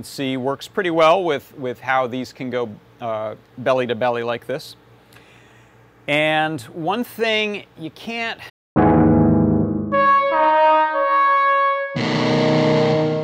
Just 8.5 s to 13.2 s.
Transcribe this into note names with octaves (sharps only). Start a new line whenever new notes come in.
D#2 G#2 E3 F#5 G#5
C#5
D#4
C#5
B2 D#3 A3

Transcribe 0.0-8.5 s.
see, works pretty well with, with how these can go uh, belly to belly like this. And one thing you can't,